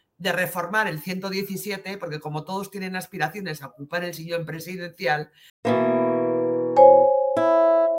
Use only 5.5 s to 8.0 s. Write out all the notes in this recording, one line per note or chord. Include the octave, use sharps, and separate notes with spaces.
B2 E3 A#3
C5 C#5 G#5
E4